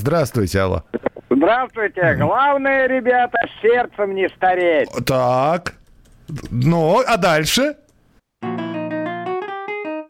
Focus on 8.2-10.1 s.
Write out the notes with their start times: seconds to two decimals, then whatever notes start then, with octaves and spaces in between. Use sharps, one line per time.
8.43 A#2 F3 F#4
8.58 E4
8.74 D#4
8.91 D#4
9.06 F4
9.26 F#4
9.42 G#4
9.48 G4
9.68 G#4
9.85 D#4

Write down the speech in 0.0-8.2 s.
Здравствуйте, Алла. Здравствуйте. Главное, ребята, сердцем не стареть. Так. Ну, а дальше?